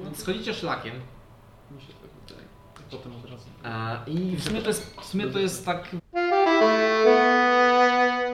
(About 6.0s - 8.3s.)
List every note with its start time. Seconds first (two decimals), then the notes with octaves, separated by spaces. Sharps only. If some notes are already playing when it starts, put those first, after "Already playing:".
6.15 F4
6.31 G4
6.46 E4
6.61 A3
7.06 B3